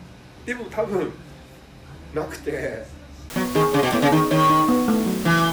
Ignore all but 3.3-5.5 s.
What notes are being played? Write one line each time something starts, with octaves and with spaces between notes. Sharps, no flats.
F#3 B3
D#3 G#4
C#3 G#4
B2
A2 B3
C#3
D#3 D#4
D#3 C#5
D#4
B3
A3
F#3
C#3 E3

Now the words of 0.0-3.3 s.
でも多分なくて